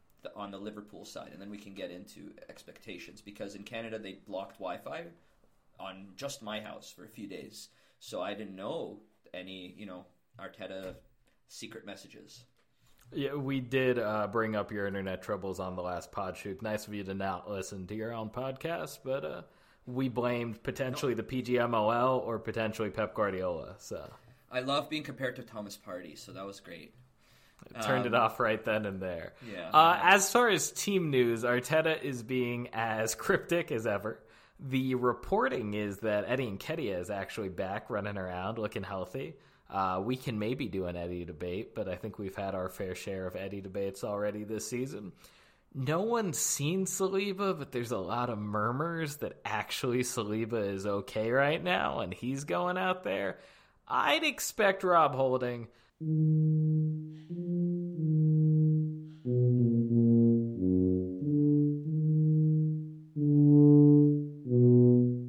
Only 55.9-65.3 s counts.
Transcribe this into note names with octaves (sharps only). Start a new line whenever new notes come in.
D#3
F3
D#3
B2
A#2
A#2
F#2
D3
D#3
D3
B2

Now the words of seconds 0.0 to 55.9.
the, on the Liverpool side, and then we can get into expectations because in Canada they blocked Wi-Fi on just my house for a few days, so I didn't know any, you know, Arteta secret messages. Yeah, we did uh, bring up your internet troubles on the last pod shoot. Nice of you to not listen to your own podcast, but uh, we blamed potentially the PGMOL or potentially Pep Guardiola. So I love being compared to Thomas Partey, so that was great. Turned um, it off right then and there. Yeah. Uh, as far as team news, Arteta is being as cryptic as ever. The reporting is that Eddie Nketiah is actually back running around looking healthy. Uh, we can maybe do an Eddie debate, but I think we've had our fair share of Eddie debates already this season. No one's seen Saliba, but there's a lot of murmurs that actually Saliba is okay right now and he's going out there. I'd expect Rob Holding